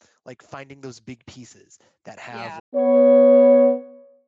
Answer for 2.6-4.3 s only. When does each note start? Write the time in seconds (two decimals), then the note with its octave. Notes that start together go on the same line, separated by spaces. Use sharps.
2.75 B3 C#5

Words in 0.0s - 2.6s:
like finding those big pieces that have Yeah.